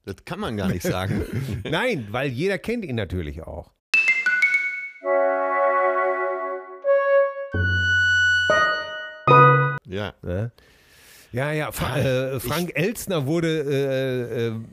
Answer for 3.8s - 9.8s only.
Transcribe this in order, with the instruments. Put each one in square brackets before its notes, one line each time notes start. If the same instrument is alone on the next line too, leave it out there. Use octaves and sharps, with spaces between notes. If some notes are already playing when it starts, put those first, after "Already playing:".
[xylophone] E7
C7
F#6
C#7
C#7
[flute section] C#4 F#4 E5
[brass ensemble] C#5
[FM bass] F#2 [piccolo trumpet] F#6
[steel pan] D#5
[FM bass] C#3 [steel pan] B4 D#6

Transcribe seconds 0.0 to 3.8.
Das kann man gar nicht sagen. Nein, weil jeder kennt ihn natürlich auch.